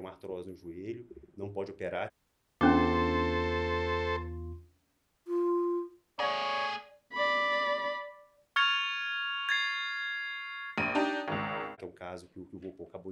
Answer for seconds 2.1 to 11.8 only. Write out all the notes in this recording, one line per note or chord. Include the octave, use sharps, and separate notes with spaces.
E2 C#4 D4 F4 A4 C5 C6 D6
F4
A3 G#4 C#5 D5
D5 B5
C#6 F6 G#6 A6 C#7 F7
G#6 A6 C7
A#1 D#7
D4 D#4 G4 D5
G#1 C#2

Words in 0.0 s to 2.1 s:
uma artrose no joelho, não pode operar,